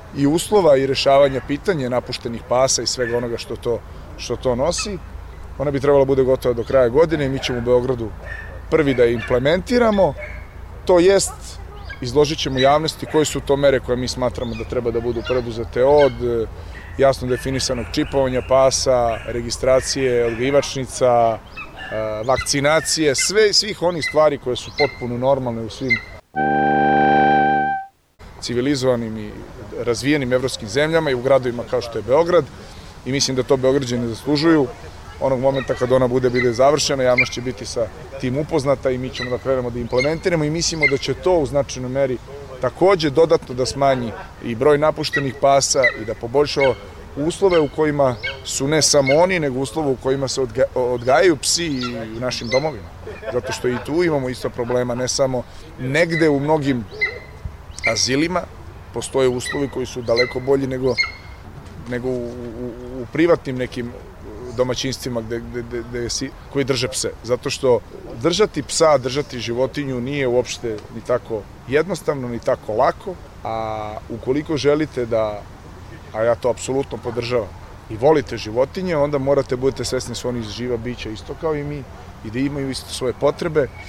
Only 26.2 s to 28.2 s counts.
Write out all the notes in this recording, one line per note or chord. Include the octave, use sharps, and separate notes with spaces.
D2 G5